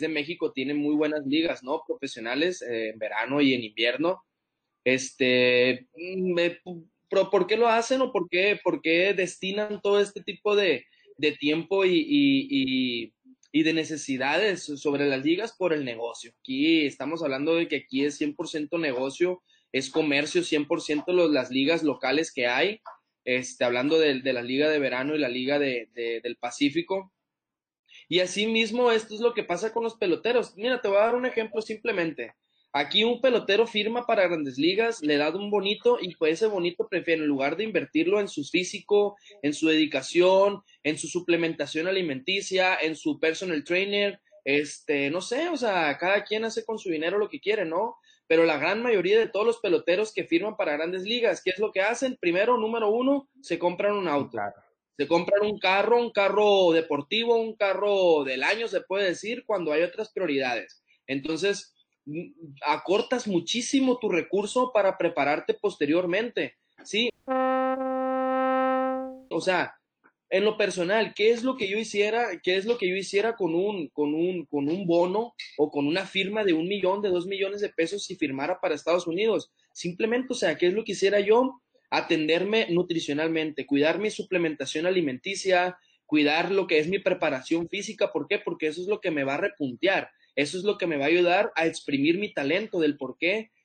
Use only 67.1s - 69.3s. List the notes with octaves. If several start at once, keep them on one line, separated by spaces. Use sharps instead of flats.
C4
C4